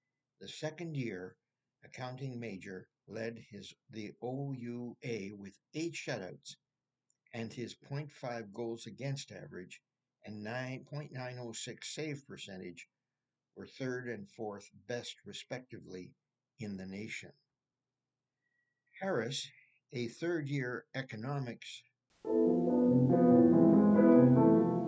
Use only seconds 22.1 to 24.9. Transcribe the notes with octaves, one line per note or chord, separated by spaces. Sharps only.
B3 E4 A4
F3
B3 D4
C3
F3 B3
A2
E3 G#3 C4 E4
G#3
B3 E4 B4
C3
E3 A3
F3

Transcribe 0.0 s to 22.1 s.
The second year, accounting major led his the OUA with eight shutouts and his 0.5 goals against average and 9.906 save percentage were third and fourth best respectively in the nation. Harris, a third year economics